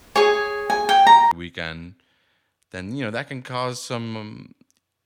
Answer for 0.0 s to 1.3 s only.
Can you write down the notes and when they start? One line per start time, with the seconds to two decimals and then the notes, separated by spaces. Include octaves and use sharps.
0.15 G#4 C#5 G#5
0.70 G#5
0.89 G5
1.07 A#5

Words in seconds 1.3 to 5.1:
weekend, then you know that can cause some um,